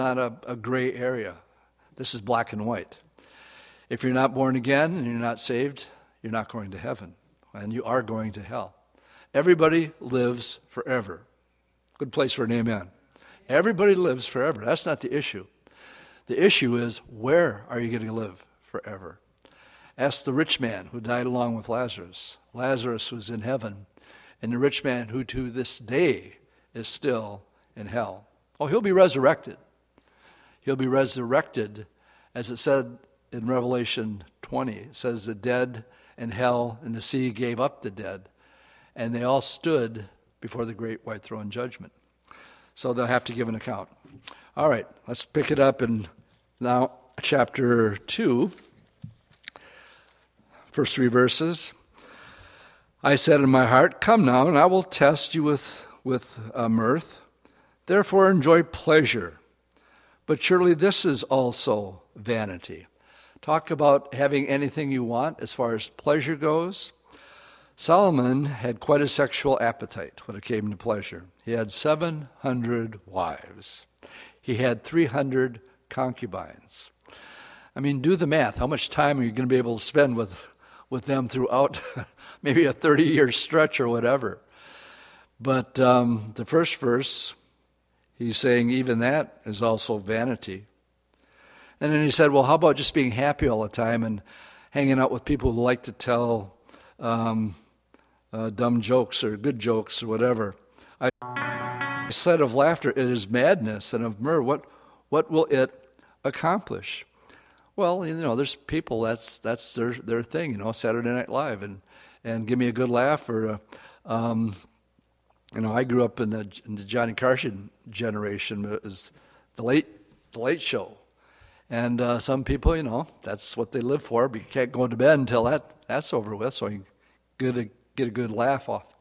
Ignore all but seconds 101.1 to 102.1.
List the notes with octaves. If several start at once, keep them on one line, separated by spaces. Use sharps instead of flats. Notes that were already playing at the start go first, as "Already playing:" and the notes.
B2
C#4
B2 D4
B2
F#3 C#4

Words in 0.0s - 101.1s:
not a, a gray area. This is black and white. If you're not born again and you're not saved, you're not going to heaven, and you are going to hell. Everybody lives forever. Good place for an amen. Everybody lives forever. That's not the issue. The issue is where are you going to live forever? Ask the rich man who died along with Lazarus. Lazarus was in heaven, and the rich man who to this day is still in hell. Oh, he'll be resurrected. He'll be resurrected, as it said in Revelation 20. It says, The dead and hell and the sea gave up the dead, and they all stood before the great white throne judgment. So they'll have to give an account. All right, let's pick it up in now, chapter 2, first three verses. I said in my heart, Come now, and I will test you with, with uh, mirth. Therefore, enjoy pleasure. But surely this is also vanity. Talk about having anything you want as far as pleasure goes. Solomon had quite a sexual appetite when it came to pleasure. He had 700 wives, he had 300 concubines. I mean, do the math. How much time are you going to be able to spend with, with them throughout maybe a 30 year stretch or whatever? But um, the first verse, he's saying even that is also vanity. And then he said, well, how about just being happy all the time and hanging out with people who like to tell um, uh, dumb jokes or good jokes or whatever? I